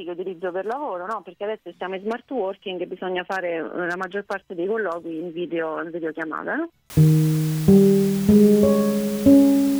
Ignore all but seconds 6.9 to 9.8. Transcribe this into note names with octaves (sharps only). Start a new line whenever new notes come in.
D#3
G3
G#3
C#5
C#4